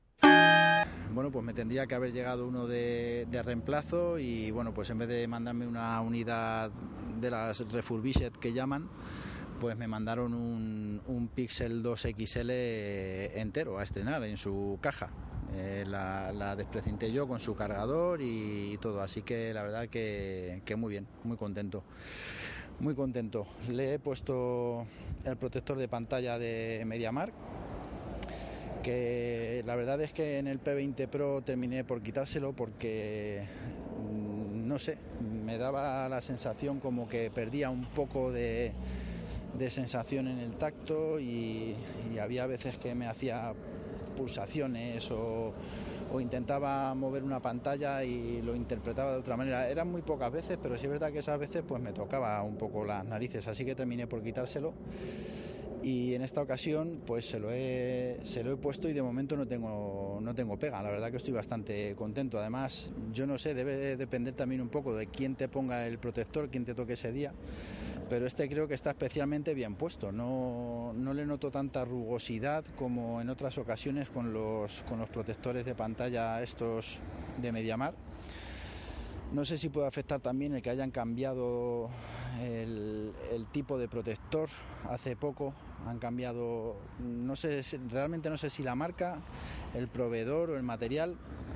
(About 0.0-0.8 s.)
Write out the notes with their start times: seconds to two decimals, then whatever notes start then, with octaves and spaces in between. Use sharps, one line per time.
0.23 E3 D4 F#4 D#5 G#5 G6 G#6